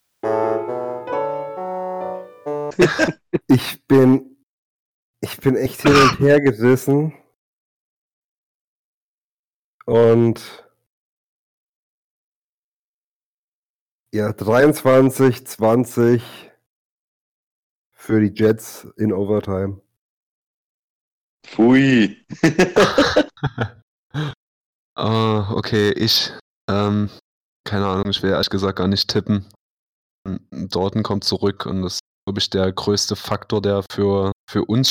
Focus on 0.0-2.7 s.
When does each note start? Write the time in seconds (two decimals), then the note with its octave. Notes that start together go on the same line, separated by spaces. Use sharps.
0.23 A2 G#4
0.33 A4
0.43 F4 G#4
0.68 B2
1.07 B4
1.12 D3 A4 C#5
1.57 F#3
2.01 B4 D5
2.46 D3